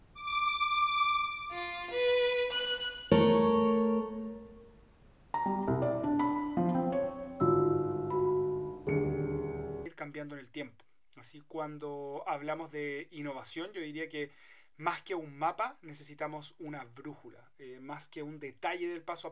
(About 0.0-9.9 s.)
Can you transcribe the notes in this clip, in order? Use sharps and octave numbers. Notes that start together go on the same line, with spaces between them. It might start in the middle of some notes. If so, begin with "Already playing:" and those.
D6
F4
B4
F#6
A3 A#4 C#5
A#5
G3
C2
D5
D4
B5
F3
C4
C#5
G1 G#2 F4 F#4 E6
F#4 B5
D#1 D2 G#4 C#7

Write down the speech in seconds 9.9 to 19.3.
ir cambiando en el tiempo. Así cuando hablamos de innovación, yo diría que más que un mapa necesitamos una brújula, eh, más que un detalle del paso a